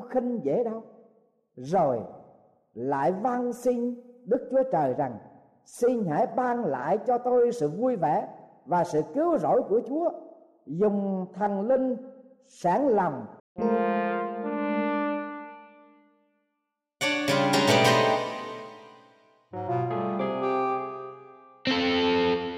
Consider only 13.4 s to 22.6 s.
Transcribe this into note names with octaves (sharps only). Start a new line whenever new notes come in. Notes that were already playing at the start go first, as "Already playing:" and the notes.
F3 G#3 A3 A#4
D4
D4 C#5 D5 F#5
C#3 G3 F4
G3 G#3 C#4 D#4 F#4
B2 A3 B3 G4 D5
B3 D#4 G4 C5 D#5
G#2 F#3
B2 F4
G3 A3 G#4 A4
C3 G#4 D6
G4
C4 A4